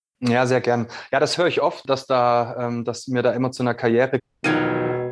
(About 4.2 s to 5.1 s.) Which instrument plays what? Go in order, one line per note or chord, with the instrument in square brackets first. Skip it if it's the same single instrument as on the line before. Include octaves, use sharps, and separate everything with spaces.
[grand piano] E1 G#6 D#7 [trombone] B2 [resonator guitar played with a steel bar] D#3 F3 F#3